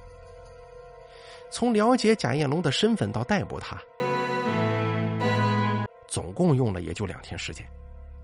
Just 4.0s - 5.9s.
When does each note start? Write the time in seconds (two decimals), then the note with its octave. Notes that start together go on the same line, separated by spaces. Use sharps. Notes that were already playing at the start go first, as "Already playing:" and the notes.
Already playing: C#3 F#3 A3 B3 B4
4.45 A2 E3 A3
5.20 A2 G#3 B3 B4